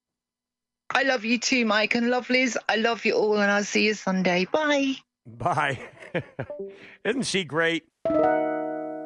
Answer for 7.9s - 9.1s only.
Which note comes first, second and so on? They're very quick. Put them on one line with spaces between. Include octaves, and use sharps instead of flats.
E5 D#4 D#5 A#4 F#5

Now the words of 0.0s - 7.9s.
I love you too, Mike and lovelies. I love you all, and I'll see you Sunday. Bye. Bye. Isn't she great?